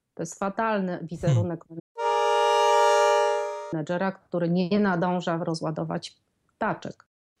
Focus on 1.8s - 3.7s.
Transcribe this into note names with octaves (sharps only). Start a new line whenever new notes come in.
G#4 A#4 D5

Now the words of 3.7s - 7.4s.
menedżera, który nie nadąża rozładować taczek.